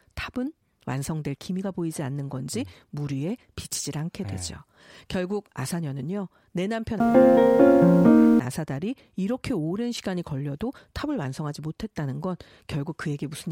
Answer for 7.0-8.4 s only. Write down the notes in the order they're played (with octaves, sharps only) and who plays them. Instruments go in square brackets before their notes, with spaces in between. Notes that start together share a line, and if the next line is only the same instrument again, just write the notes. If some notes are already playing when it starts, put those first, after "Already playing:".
Already playing: [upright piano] A#3
[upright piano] C4 [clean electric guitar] F4
[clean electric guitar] A#4
[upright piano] C#4 [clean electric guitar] F4
[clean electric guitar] F3
[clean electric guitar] A#3 [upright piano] D#4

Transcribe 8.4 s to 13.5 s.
아사달이 이렇게 오랜 시간이 걸려도 탑을 완성하지 못했다는 건 결국 그에게 무슨